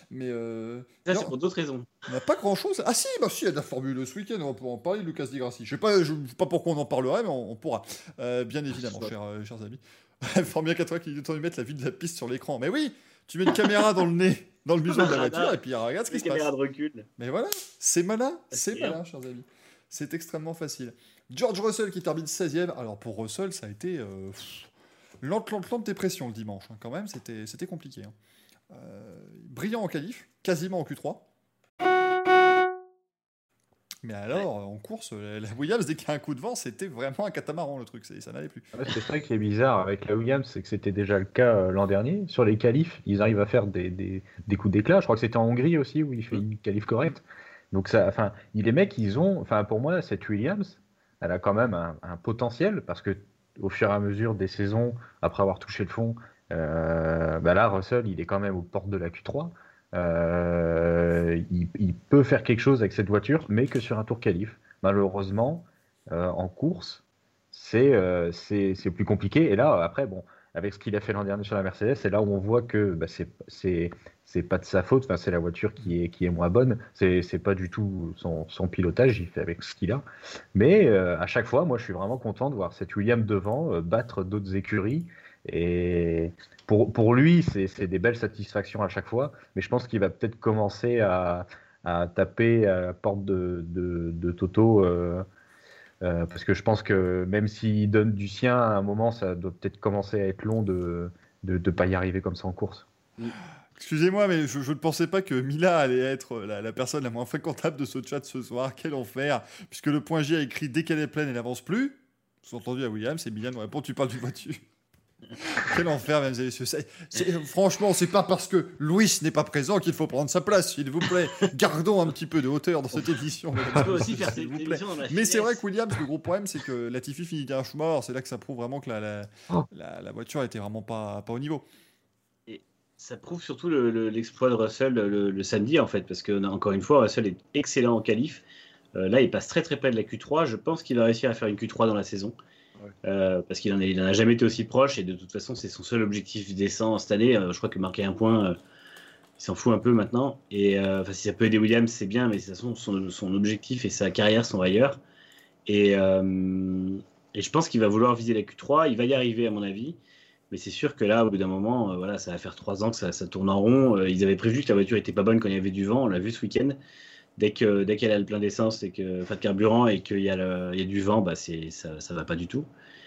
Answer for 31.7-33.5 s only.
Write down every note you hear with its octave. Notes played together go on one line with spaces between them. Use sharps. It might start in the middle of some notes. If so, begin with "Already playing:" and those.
F#4
F#4